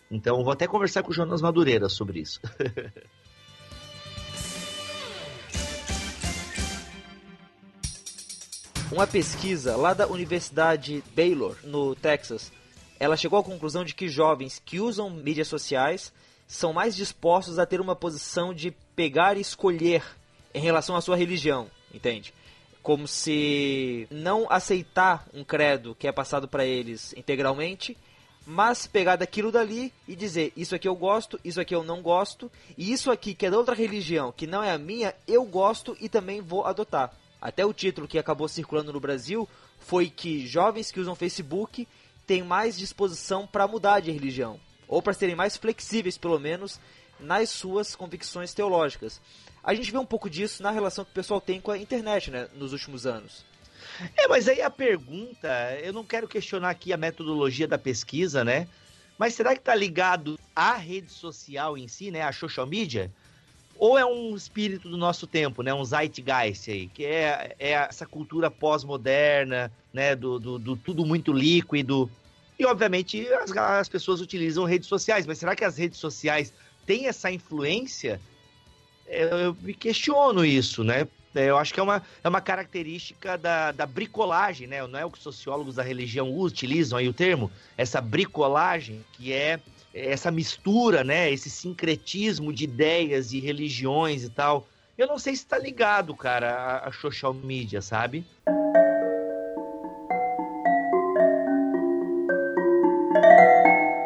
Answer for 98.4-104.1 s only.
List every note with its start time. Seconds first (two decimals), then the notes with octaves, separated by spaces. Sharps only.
98.47 D4 D#5
98.75 C#5 E5
99.02 A#4
99.29 C#5
99.57 D#4
99.84 D#4
100.10 B4 F#5
100.39 D#4
100.65 C#4 F5
100.93 F#4
101.16 D#5
101.20 C#4 E5
101.47 C#4
101.74 F4
102.01 F4
102.29 C#5
102.57 F4
102.83 D#4
103.11 D#4 D#5
103.23 E5
103.30 F5
103.38 B4 F#5
103.65 D#4 G5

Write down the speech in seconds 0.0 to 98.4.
Então vou até conversar com o Jonas Madureira sobre isso. Uma pesquisa lá da Universidade Baylor, no Texas, ela chegou à conclusão de que jovens que usam mídias sociais são mais dispostos a ter uma posição de pegar e escolher em relação à sua religião, entende? Como se não aceitar um credo que é passado para eles integralmente, mas pegar daquilo dali e dizer isso aqui eu gosto, isso aqui eu não gosto, e isso aqui que é da outra religião, que não é a minha, eu gosto e também vou adotar. Até o título que acabou circulando no Brasil foi que jovens que usam Facebook têm mais disposição para mudar de religião, ou para serem mais flexíveis, pelo menos, nas suas convicções teológicas. A gente vê um pouco disso na relação que o pessoal tem com a internet, né, nos últimos anos. É, mas aí a pergunta, eu não quero questionar aqui a metodologia da pesquisa, né? Mas será que tá ligado à rede social em si, né? A social media? Ou é um espírito do nosso tempo, né? Um zeitgeist aí, que é, é essa cultura pós-moderna, né? Do, do, do tudo muito líquido. E, obviamente, as, as pessoas utilizam redes sociais, mas será que as redes sociais têm essa influência? Eu, eu me questiono isso, né? É, Eu acho que é uma, é uma característica da, da bricolagem, né? Não é o que os sociólogos da religião utilizam aí o termo? Essa bricolagem, que é essa mistura, né? Esse sincretismo de ideias e religiões e tal. Eu não sei se tá ligado, cara, a, a social media, sabe?